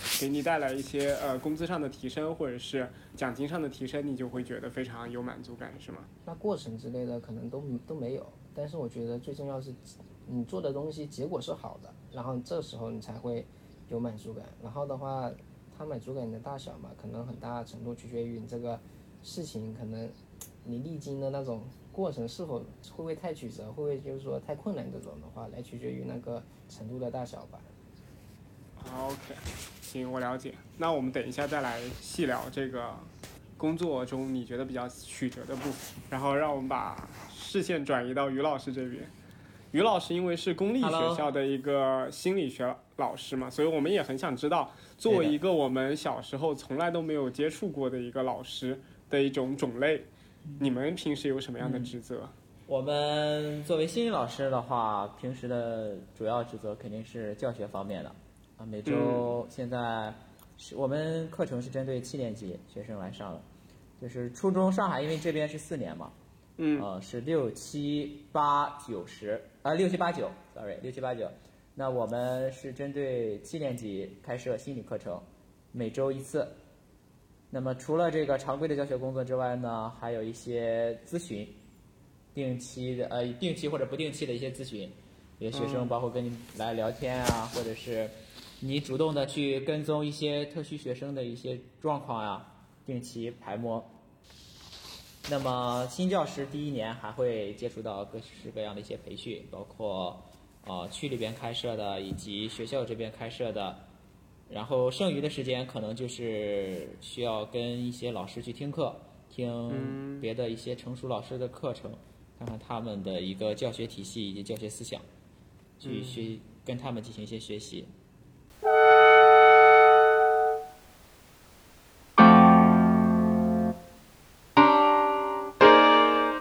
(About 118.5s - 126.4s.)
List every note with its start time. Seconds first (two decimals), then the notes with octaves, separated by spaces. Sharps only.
118.65 A4 D#5 F#5
122.18 F2 F3 A3 F#4 G5 D6
124.57 C#4 D4 G4 A#5 C6
125.61 A#3 D#4 G#4 A#4 C5 D5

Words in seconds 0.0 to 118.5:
给你带来一些呃工资上的提升，或者是奖金上的提升，你就会觉得非常有满足感，是吗？那过程之类的可能都都没有，但是我觉得最重要是，你做的东西结果是好的，然后这时候你才会有满足感。然后的话，它满足感的大小嘛，可能很大程度取决于你这个事情，可能你历经的那种过程是否会不会太曲折，会不会就是说太困难这种的话，来取决于那个程度的大小吧。OK，行，我了解。那我们等一下再来细聊这个工作中你觉得比较曲折的部分，然后让我们把视线转移到于老师这边。于老师因为是公立学校的一个心理学老师嘛，所以我们也很想知道，作为一个我们小时候从来都没有接触过的一个老师的一种种类，你们平时有什么样的职责？我们作为心理老师的话，平时的主要职责肯定是教学方面的啊。每周现在是我们课程是针对七年级学生来上的，就是初中上海，因为这边是四年嘛，嗯呃是六七八九十啊六七八九，sorry 六七八九。那我们是针对七年级开设心理课程，每周一次。那么除了这个常规的教学工作之外呢，还有一些咨询，定期的呃定期或者不定期的一些咨询，有些学生包括跟你来聊天啊，或者是你主动的去跟踪一些特需学生的一些状况啊，定期排摸。那么新教师第一年还会接触到各式各样的一些培训，包括呃区里边开设的以及学校这边开设的，然后剩余的时间可能就是需要跟一些老师去听课，听别的一些成熟老师的课程，看看他们的一个教学体系以及教学思想，去学跟他们进行一些学习。